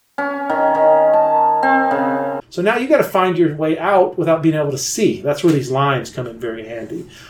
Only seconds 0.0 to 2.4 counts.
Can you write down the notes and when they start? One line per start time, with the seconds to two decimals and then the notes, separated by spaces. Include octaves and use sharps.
0.18 C#4
0.50 D#3
0.75 D#3
1.13 A5
1.63 C4
1.91 C#3